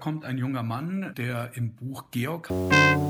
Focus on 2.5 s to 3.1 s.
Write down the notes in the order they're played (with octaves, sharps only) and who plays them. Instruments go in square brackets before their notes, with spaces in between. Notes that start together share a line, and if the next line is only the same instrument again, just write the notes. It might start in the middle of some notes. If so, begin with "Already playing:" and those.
Already playing: [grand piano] F#2
[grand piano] D3 [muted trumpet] C5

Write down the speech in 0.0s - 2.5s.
kommt ein junger Mann, der im Buch Georg